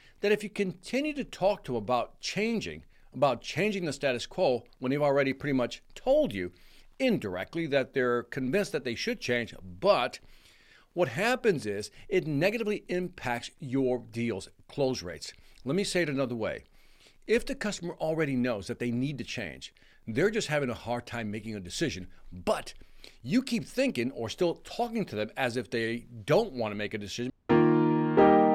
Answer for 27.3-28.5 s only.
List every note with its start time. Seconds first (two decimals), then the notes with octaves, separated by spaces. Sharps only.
27.49 D#3 A#3 F4 A#4
28.17 G3 A#3 D#4 G4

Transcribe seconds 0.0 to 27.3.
that if you continue to talk to them about changing, about changing the status quo when they've already pretty much told you indirectly that they're convinced that they should change, but what happens is it negatively impacts your deal's close rates. Let me say it another way. If the customer already knows that they need to change, they're just having a hard time making a decision, but you keep thinking or still talking to them as if they don't want to make a decision